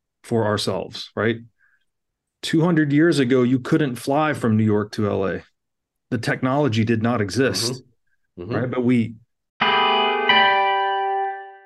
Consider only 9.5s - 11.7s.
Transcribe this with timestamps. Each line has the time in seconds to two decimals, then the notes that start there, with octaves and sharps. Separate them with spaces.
9.61 A3 B3 G4 G#4 B4
10.29 G4 D5 G5 B5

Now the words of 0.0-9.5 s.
for ourselves, right? 200 years ago, you couldn't fly from New York to LA. The technology did not exist Mhm. right? But we,